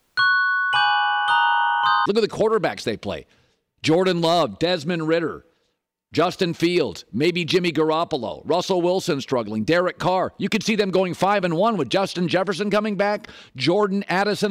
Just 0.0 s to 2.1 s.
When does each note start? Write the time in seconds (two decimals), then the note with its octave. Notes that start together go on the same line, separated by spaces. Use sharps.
0.17 C#6 F#6
0.73 G#5 B5 D6 G6 F#7
1.28 A#5 D#6 F#6 G7
1.83 C6 D#6 G6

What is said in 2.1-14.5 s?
Look at the quarterbacks they play Jordan Love, Desmond Ridder, Justin Fields, maybe Jimmy Garoppolo, Russell Wilson struggling, Derek Carr. You could see them going 5 and 1 with Justin Jefferson coming back, Jordan Addison